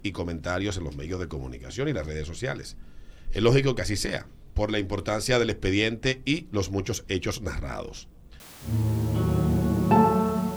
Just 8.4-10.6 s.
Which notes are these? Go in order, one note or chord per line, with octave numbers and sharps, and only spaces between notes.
D#2 A2
F#3
A3 A5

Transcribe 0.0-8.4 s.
y comentarios en los medios de comunicación y las redes sociales. Es lógico que así sea, por la importancia del expediente y los muchos hechos narrados.